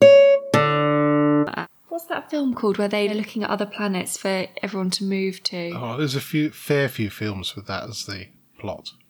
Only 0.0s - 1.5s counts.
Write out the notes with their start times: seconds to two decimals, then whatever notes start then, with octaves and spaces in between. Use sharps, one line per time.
0.02 C#5
0.54 D3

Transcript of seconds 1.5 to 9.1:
Uh, what's that film called where they're looking at other planets for everyone to move to? Oh, there's a few fair few films with that as the plot,